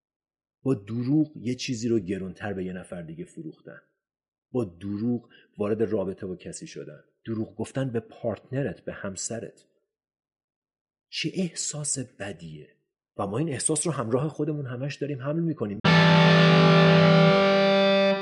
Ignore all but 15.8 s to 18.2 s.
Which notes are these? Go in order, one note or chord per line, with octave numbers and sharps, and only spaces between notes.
E3 G3 A4